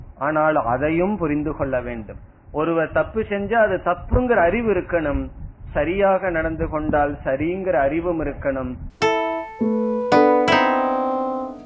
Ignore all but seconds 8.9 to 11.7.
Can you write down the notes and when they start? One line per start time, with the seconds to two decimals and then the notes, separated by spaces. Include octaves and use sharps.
9.02 E4 A4
9.61 A3 B4
10.12 B3 D4 A4
10.48 C4 D#4 E4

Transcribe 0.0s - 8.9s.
ஆனால் அதையும் புரிந்து கொள்ள வேண்டும். ஒருவர் தப்பு செஞ்சா அது தப்புங்கிற அறிவு இருக்கணும். சரியாக நடந்து கொண்டால் சரிங்கிற அறிவும் இருக்கணும்.